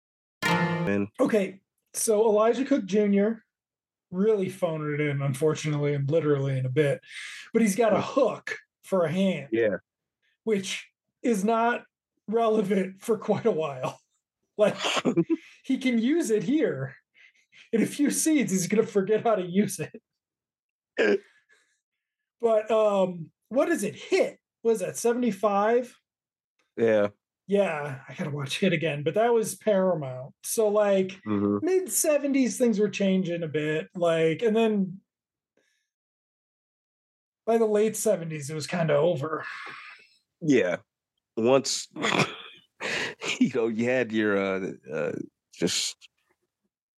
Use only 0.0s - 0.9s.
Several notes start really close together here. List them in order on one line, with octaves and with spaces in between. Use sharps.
F4 A#4 F3 E3